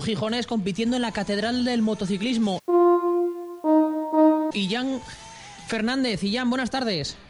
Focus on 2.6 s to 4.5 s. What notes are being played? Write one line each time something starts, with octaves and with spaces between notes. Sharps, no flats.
F4
D#4
D#4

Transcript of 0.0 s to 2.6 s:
gijonés compitiendo en la Catedral del Motociclismo.